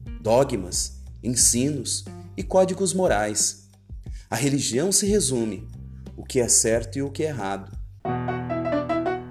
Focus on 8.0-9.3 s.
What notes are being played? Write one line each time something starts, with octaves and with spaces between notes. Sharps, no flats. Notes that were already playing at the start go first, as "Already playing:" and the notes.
E2 B2 F#4 F#5
F#4 F#5
E4 E5
E5
D4 D5
E4 E5
F#4 F#5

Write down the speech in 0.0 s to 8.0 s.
dogmas, ensinos e códigos morais. A religião se resume o que é certo e o que é errado,